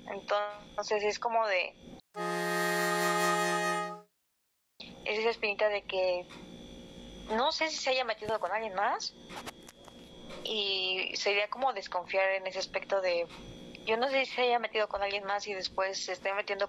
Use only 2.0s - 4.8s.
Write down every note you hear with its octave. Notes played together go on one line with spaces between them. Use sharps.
F3 G#4 D#5